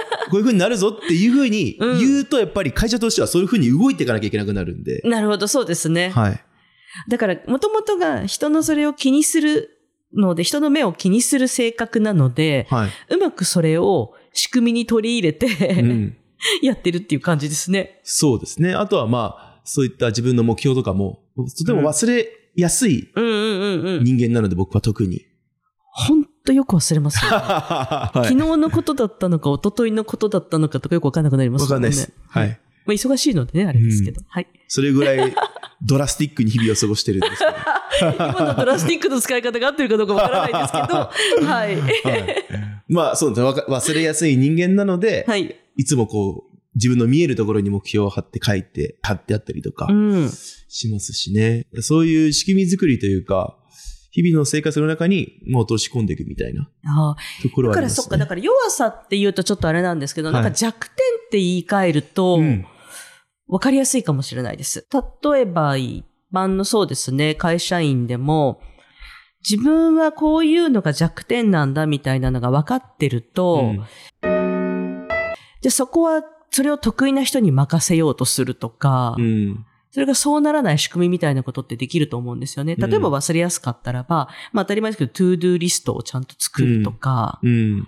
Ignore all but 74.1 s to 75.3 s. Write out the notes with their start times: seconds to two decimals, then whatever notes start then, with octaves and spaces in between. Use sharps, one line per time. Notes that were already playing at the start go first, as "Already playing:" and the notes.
74.23 F#3 C4 F#4 A4 D#5
75.10 E5